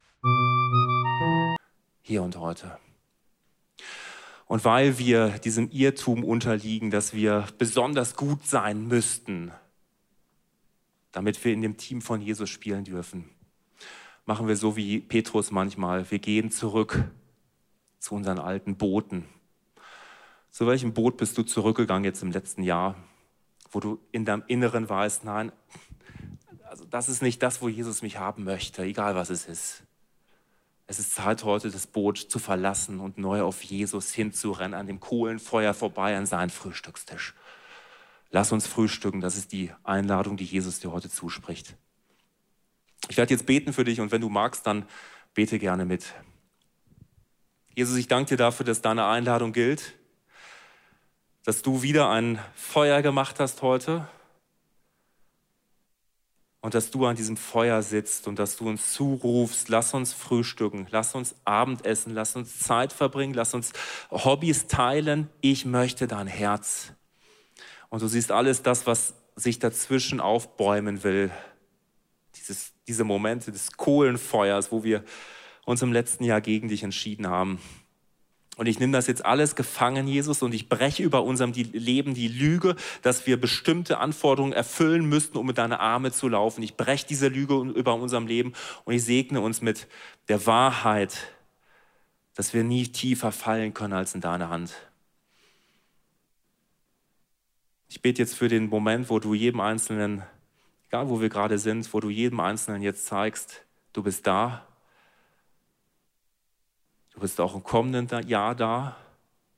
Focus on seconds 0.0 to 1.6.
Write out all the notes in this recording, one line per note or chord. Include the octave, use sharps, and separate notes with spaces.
B2 D6
B2 D#6
D6
A#5
E3